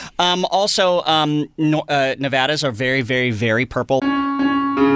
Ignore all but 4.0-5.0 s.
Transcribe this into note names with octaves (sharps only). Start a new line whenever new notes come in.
C#4
C#4
C#3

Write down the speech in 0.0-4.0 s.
um, also um, no, uh, Nevada's are very, very, very purple.